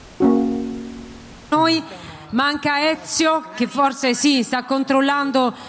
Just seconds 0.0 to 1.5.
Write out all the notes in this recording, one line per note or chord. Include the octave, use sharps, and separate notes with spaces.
A#3 C#4 F#4